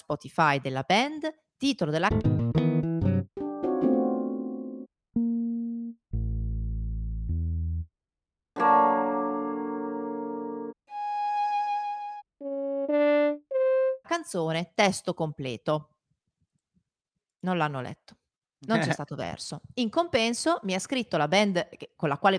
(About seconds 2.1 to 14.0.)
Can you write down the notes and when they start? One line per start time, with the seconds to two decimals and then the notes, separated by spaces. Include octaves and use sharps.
2.11 D#1 G#2 A3
2.24 G#2 B2 D#3
2.39 A#2
2.55 D#3 E3 A3 B3
2.83 E3
3.01 G2 C3 F#3
3.37 D4 G4
3.63 C4 D#4 F4 F#4 C#5
3.81 A3 B3 C4 D4 F4 F#4
3.93 A3
5.16 A#3
6.13 A1
7.29 E2
8.56 D3 F#3 A#3
10.92 G#5
12.41 C#4
12.89 D4
13.52 C5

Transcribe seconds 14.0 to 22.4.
canzone, testo completo. Non l'hanno letto. Non c'è stato verso. In compenso mi ha scritto la band con la quale